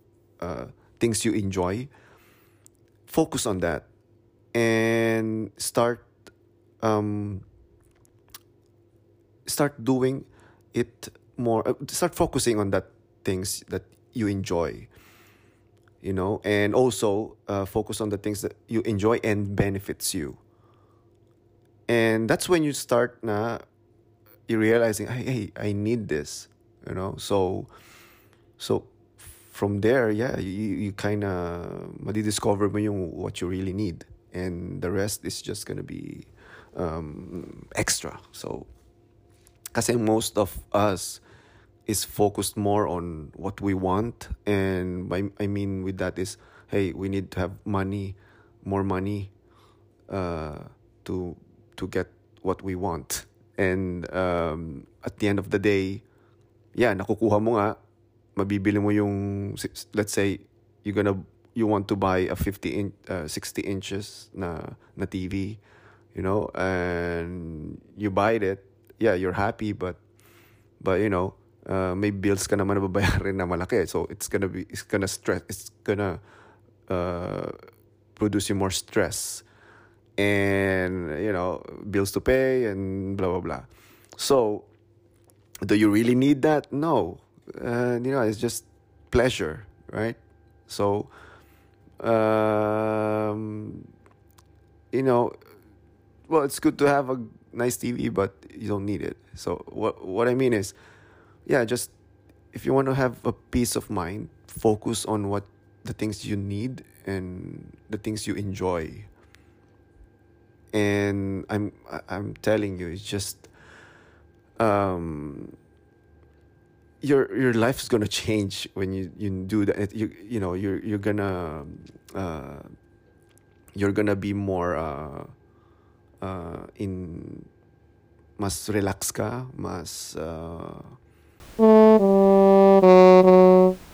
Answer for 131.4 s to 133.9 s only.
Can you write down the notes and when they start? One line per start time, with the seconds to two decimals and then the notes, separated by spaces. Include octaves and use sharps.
131.59 A3
132.00 G3
132.83 F#3
133.24 F#3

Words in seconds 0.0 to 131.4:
uh, things you enjoy, focus on that and start um, start doing it more uh, start focusing on that things that you enjoy you know and also uh, focus on the things that you enjoy and benefits you. And that's when you start na you realizing hey, hey i need this you know so so from there, yeah, you, you kind of discover yung what you really need. And the rest is just gonna be um, extra. So, kasi most of us is focused more on what we want. And I, I mean with that is, hey, we need to have money, more money uh, to, to get what we want. And um, at the end of the day, yeah, nakukuha mo nga, mabibili mo yung, let's say, you're gonna, you want to buy a 50 inch, uh, 60 inches na, na TV, you know, and you buy it, yeah, you're happy, but, but you know, uh, may bills ka naman na babayarin na malaki. So it's gonna be, it's gonna stress, it's gonna uh, produce you more stress. And you know bills to pay and blah blah blah. So do you really need that? No. Uh, you know it's just pleasure right? So um, you know well it's good to have a nice tv but you don't need it. So what what i mean is yeah just if you want to have a peace of mind focus on what the things you need and the things you enjoy. And I'm I'm telling you, it's just um, your your life is gonna change when you you do that. You you know you're you're gonna uh, you're gonna be more uh, uh, in mas relax ka, mas uh,